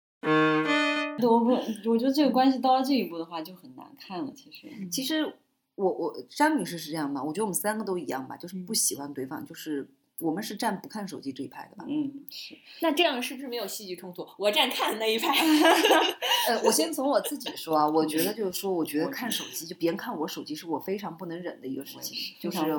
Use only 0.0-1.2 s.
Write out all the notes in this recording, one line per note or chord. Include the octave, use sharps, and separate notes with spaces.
D#3 D#4
D4 D#5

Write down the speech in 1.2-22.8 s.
对，我不，我觉得这个关系到了这一步的话就很难看了。其实，其实我我张女士是这样吧，我觉得我们三个都一样吧，就是不嗯喜欢对方，就是我们是站不看手机这一派的吧。嗯，是，那这样是不是没有戏剧冲突？我站看那一派。呃，我先从我自己说啊，我觉得就是说，我觉得看手机，就别人看我手机是我非常不能忍的一个事情是，就是